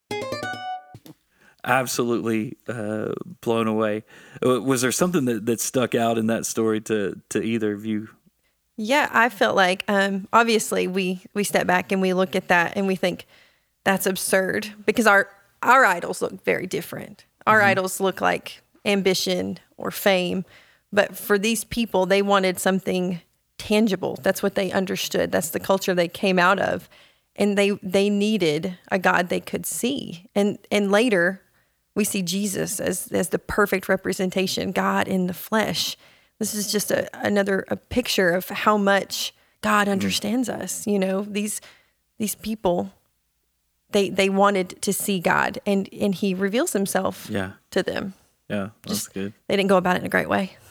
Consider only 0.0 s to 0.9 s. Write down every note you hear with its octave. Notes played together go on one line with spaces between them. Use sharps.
G#4
C5
D5
F#5
F#5